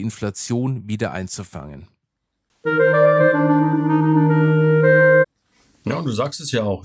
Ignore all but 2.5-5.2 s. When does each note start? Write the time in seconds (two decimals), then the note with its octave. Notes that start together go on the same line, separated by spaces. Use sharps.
2.66 D#3 A#4
2.79 C5
2.93 D5
3.07 D5
3.20 D#3 C5
3.33 D4
3.48 D4
3.61 D#4
3.74 D#3 D4
3.88 D#4
4.02 D#4
4.15 D4
4.29 A#4
4.83 C5